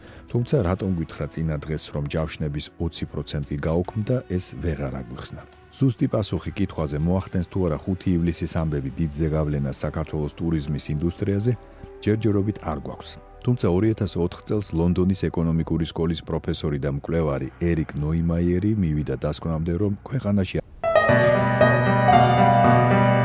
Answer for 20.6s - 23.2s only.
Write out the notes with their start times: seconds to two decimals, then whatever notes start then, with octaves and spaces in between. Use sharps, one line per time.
20.84 E5
20.95 D#5
21.09 B2 D5
21.35 G3
21.61 B2 D#5
21.86 G3
22.08 F#5
22.12 B2 F5
22.38 G3
22.64 B2
22.91 G3